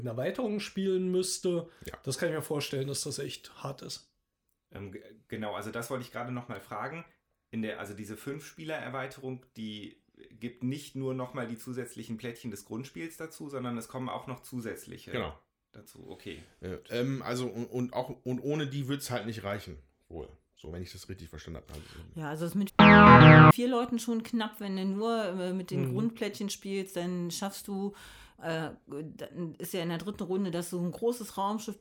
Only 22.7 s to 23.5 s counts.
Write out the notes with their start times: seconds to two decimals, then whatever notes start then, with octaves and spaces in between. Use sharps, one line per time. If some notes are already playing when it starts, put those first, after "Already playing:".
22.79 E2 G#3
23.07 B2
23.20 D#3